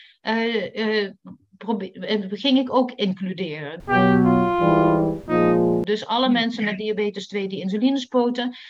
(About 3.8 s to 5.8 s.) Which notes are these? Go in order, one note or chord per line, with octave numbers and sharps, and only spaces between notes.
B2 G4
F#3
F4
G#2 E3 G3
A#2 F3 G#3 D#4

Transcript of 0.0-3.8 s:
uh, uh, ging ik ook includeren.